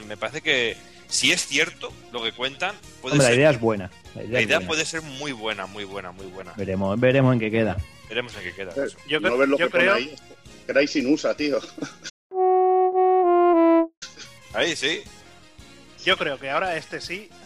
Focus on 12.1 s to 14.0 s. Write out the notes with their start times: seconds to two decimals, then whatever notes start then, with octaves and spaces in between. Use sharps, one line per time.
12.34 F#4
12.94 F#4
13.24 F4
13.54 E4